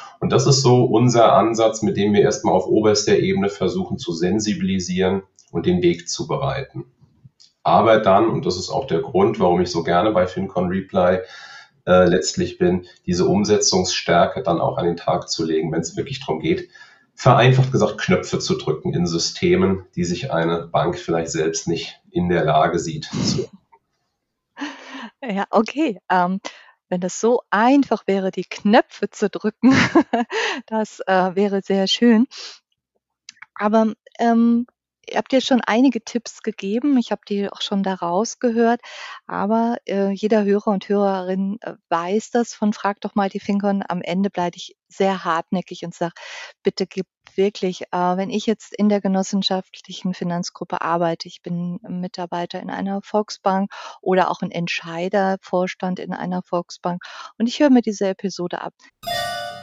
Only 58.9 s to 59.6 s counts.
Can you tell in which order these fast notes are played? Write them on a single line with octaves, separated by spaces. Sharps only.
D#6 F5 D#5 D5 F#5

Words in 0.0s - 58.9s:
Und das ist so unser Ansatz, mit dem wir erstmal auf oberster Ebene versuchen zu sensibilisieren und den Weg zu bereiten. Aber dann, und das ist auch der Grund, warum ich so gerne bei FinCon Reply äh, letztlich bin, diese Umsetzungsstärke dann auch an den Tag zu legen, wenn es wirklich darum geht, vereinfacht gesagt Knöpfe zu drücken in Systemen, die sich eine Bank vielleicht selbst nicht in der Lage sieht. Ja, okay. Ähm, wenn das so einfach wäre, die Knöpfe zu drücken, das äh, wäre sehr schön. Aber ähm, ihr habt ja schon einige Tipps gegeben. Ich habe die auch schon da rausgehört. Aber äh, jeder Hörer und Hörerin äh, weiß das von Frag doch mal die Finkern. Am Ende bleibe ich sehr hartnäckig und sage, bitte gib wirklich, äh, wenn ich jetzt in der genossenschaftlichen Finanzgruppe arbeite, ich bin Mitarbeiter in einer Volksbank oder auch ein Entscheider, Vorstand in einer Volksbank und ich höre mir diese Episode ab.